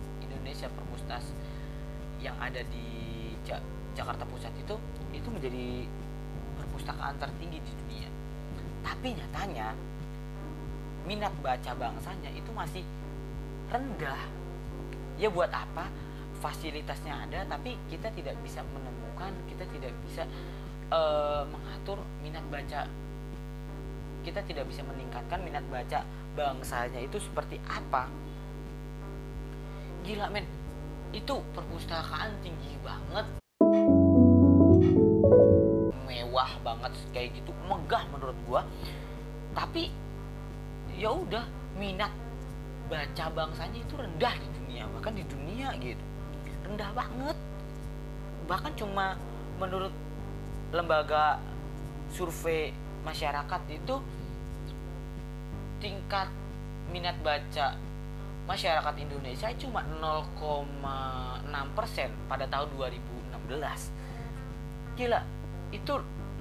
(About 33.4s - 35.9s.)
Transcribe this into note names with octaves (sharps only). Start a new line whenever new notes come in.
G#3 E4
F#1 C#4
F#1 B3
E3 C#4
E4
A1 F#4
G#3 A4
A1 C#5
B4
C#5
A1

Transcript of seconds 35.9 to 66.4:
mewah banget kayak gitu megah menurut gua. Tapi ya udah minat baca bangsanya itu rendah di dunia bahkan di dunia gitu. Rendah banget bahkan cuma menurut lembaga survei masyarakat itu tingkat minat baca masyarakat Indonesia cuma 0,6 persen pada tahun 2016 gila itu